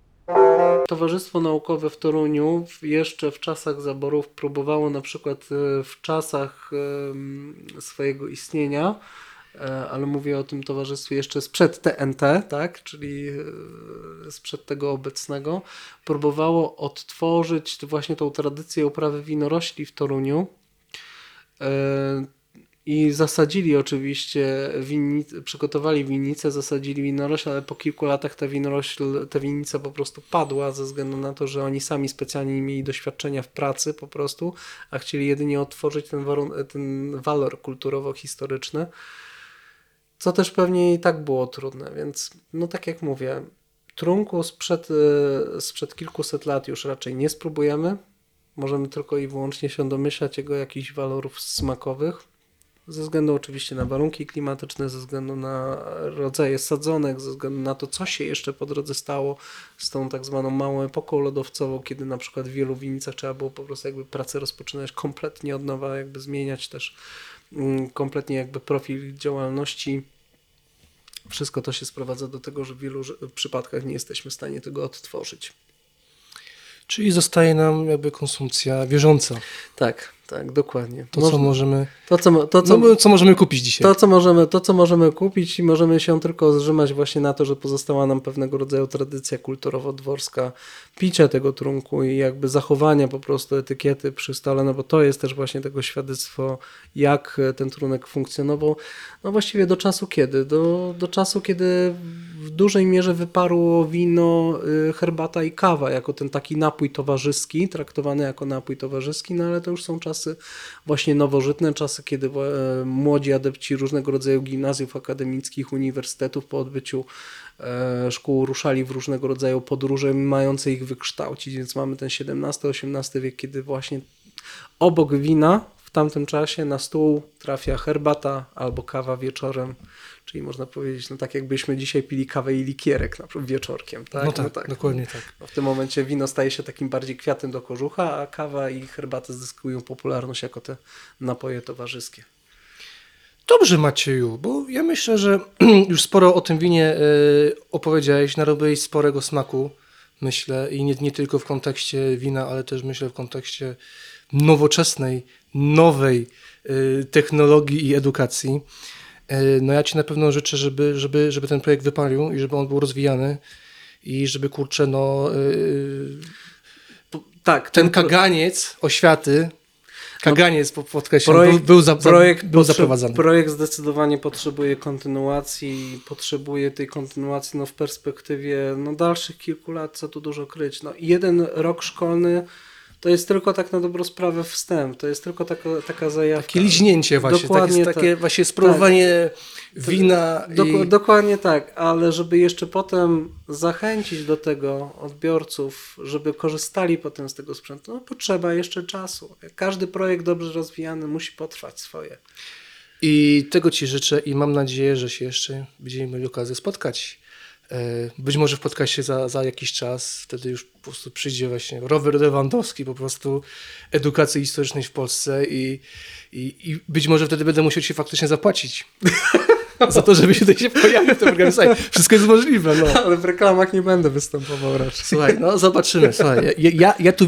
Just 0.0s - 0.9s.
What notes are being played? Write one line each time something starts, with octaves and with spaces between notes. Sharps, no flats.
F3
E3 G4 B4 E5 A5
F3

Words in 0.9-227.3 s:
Towarzystwo Naukowe w Toruniu, jeszcze w czasach zaborów, próbowało na przykład e, w czasach swojego istnienia, e, ale mówię o tym towarzystwie jeszcze sprzed TNT, tak, czyli sprzed tego obecnego, próbowało odtworzyć właśnie tą tradycję uprawy winorośli w Toruniu. I zasadzili oczywiście, winnic, przygotowali winnicę, zasadzili winorośl, ale po kilku latach ta winorośl, ta winnica po prostu padła ze względu na to, że oni sami specjalnie nie mieli doświadczenia w pracy po prostu, a chcieli jedynie otworzyć ten, warun- ten walor kulturowo-historyczny, co też pewnie i tak było trudne, więc no tak jak mówię, trunku sprzed, e, sprzed kilkuset lat już raczej nie spróbujemy, możemy tylko i wyłącznie się domyślać jego jakichś walorów smakowych, Ze względu oczywiście na warunki klimatyczne, ze względu na rodzaje sadzonek, ze względu na to, co się jeszcze po drodze stało z tą tak zwaną małą epoką lodowcową, kiedy na przykład w wielu winnicach trzeba było po prostu jakby pracę rozpoczynać kompletnie od nowa, jakby zmieniać też mm, kompletnie jakby profil działalności. Wszystko to się sprowadza do tego, że w wielu przypadkach nie jesteśmy w stanie tego odtworzyć. Czyli zostaje nam jakby konsumpcja wierząca. Tak, tak, dokładnie. To, Moż- co możemy, to, co, to, co, no, co możemy kupić dzisiaj. To co, możemy, to, co możemy kupić i możemy się tylko zrzymać właśnie na to, że pozostała nam pewnego rodzaju tradycja kulturowo-dworska picia tego trunku i jakby zachowania po prostu etykiety przy stole, no bo to jest też właśnie tego świadectwo, jak ten trunek funkcjonował. No właściwie do czasu kiedy? Do, do czasu, kiedy w dużej mierze wyparło wino, y, herbata i kawa jako ten taki napój towarzyski, traktowany jako napój towarzyski, no ale to już są czasy właśnie nowożytne, czasy, kiedy e, młodzi adepci różnego rodzaju gimnazjów akademickich, uniwersytetów po odbyciu e, szkół ruszali w różnego rodzaju podróże mające ich wykształcić, więc mamy ten XVII-XVIII wiek, kiedy właśnie obok wina tamtym czasie na stół trafia herbata albo kawa wieczorem, czyli można powiedzieć, no tak jakbyśmy dzisiaj pili kawę i likierek na przykład wieczorkiem, tak? no tak, dokładnie tak. W tym momencie wino staje się takim bardziej kwiatem do kożucha, a kawa i herbata zyskują popularność jako te napoje towarzyskie. Dobrze Macieju, bo ja myślę, że już sporo o tym winie y, opowiedziałeś, narobiłeś sporego smaku, myślę, i nie, nie tylko w kontekście wina, ale też myślę w kontekście nowoczesnej, nowej y, technologii i edukacji. Y, no ja Ci na pewno życzę, żeby, żeby, żeby ten projekt wypalił i żeby on był rozwijany i żeby, kurczę, no y, Tak, ten kaganiec oświaty, kaganiec po podkreślam, projekt, był, był, za, projekt, był zaprowadzany. projekt zdecydowanie potrzebuje kontynuacji, potrzebuje tej kontynuacji no, w perspektywie no, dalszych kilku lat, co tu dużo kryć. No, jeden rok szkolny to jest tylko tak na dobrą sprawę wstęp, to jest tylko taka, taka zajawka. Takie liźnięcie właśnie, Dokładnie takie, takie tak. właśnie spróbowanie wina Dok- i... Dokładnie tak, ale żeby jeszcze potem zachęcić do tego odbiorców, żeby korzystali potem z tego sprzętu, no potrzeba jeszcze czasu. Każdy projekt dobrze rozwijany musi potrwać swoje. I tego Ci życzę i mam nadzieję, że się jeszcze będziemy mieli okazję spotkać. E, Być może w podcaście za, za jakiś czas, wtedy już po prostu przyjdzie właśnie Robert Lewandowski po prostu edukacji historycznej w Polsce i, i, i być może wtedy będę musiał Ci faktycznie zapłacić za to, żeby się tutaj się pojawił w tym programie. Słuchaj, wszystko jest możliwe, no. Ale w reklamach nie będę występował raczej. Słuchaj, no zobaczymy. Słuchaj, ja, ja, ja tu